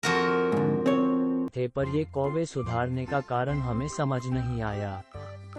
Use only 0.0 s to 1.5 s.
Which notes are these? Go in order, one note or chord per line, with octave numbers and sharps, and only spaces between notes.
F2 F#4 A#4
G#2 D3
C4 C#5